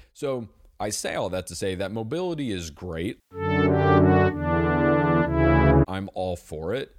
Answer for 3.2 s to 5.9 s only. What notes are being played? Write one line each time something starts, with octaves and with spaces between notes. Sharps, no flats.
F#2 D3 A4
G4
F#4
E2 D3 D4
D2 C#3 E3 E4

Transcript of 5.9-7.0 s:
I'm all for it.